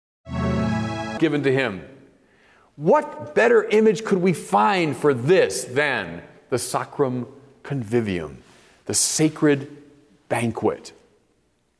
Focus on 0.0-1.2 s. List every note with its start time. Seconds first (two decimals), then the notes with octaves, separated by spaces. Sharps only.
0.24 E2 C3 F#3 A3 C#5 E5
0.52 A2 E5 G#5